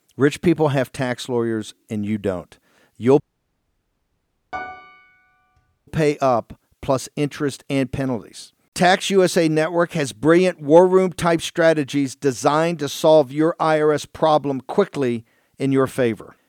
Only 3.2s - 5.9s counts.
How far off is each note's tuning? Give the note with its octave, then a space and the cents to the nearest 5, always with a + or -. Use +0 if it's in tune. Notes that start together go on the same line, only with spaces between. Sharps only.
F#5 +0 D6 +0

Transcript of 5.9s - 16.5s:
pay up plus interest and penalties. Tax USA Network has brilliant war room type strategies designed to solve your IRS problem quickly in your favor.